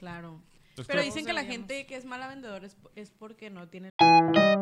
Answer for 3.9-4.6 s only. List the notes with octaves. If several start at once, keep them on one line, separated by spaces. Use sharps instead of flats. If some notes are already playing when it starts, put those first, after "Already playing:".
E3 G#5
E3
G3 D#5